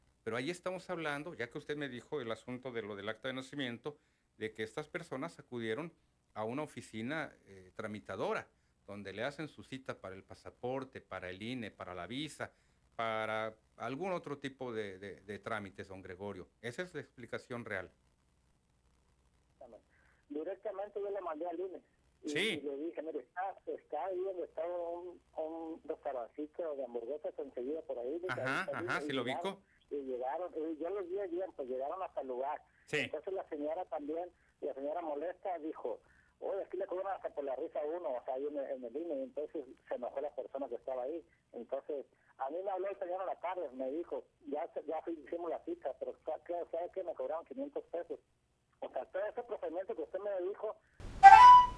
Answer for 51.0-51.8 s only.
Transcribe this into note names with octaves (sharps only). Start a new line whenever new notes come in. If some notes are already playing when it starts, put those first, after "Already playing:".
G5
A5
B5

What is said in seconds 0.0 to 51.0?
Pero ahí estamos hablando, ya que usted me dijo el asunto de lo del acta de nacimiento, de que estas personas acudieron a una oficina eh, tramitadora, donde le hacen su cita para el pasaporte, para el INE, para la visa, para algún otro tipo de, trámites, don Gregorio. Esa es la explicación real. Directamente yo le mandé al INE. Y, sí. le dije, mire, está, está ahí donde está un, un restaurancito de hamburguesas enseguida por ahí. Ajá, ajá, sí lo ubico. Y llegaron, y yo los vi bien, pues llegaron hasta el lugar. Sí. Entonces la señora también, la señora molesta, dijo, oye, aquí le cobran hasta por la risa a uno, o sea, ahí en, el INE, entonces se enojó la persona que estaba ahí. Entonces, a mí me habló el señor a la tarde, me dijo, ya ya hicimos la cita, pero ¿sabe que Me cobraron 500 pesos. O sea, todo ese procedimiento que usted me dijo,